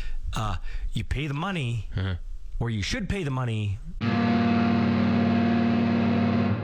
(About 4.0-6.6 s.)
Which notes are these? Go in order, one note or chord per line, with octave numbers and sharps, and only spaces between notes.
G2 A#2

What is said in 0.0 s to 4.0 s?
Uh, you pay the money, Uh-huh. or you should pay the money